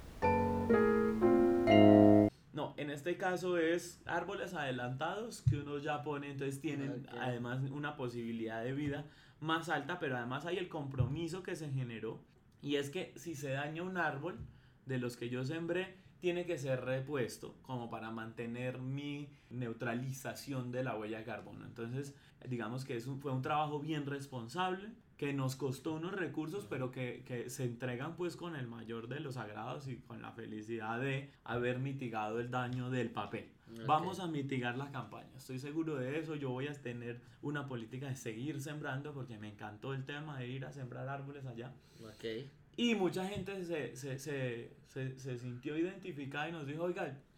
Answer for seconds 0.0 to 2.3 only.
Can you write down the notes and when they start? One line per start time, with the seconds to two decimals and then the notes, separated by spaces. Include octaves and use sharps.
0.22 F#1 B4 A5 D7
0.69 A2 G#4 A#4
1.21 A#2 C4 F4
1.67 G#2 E5 F5 C7 F7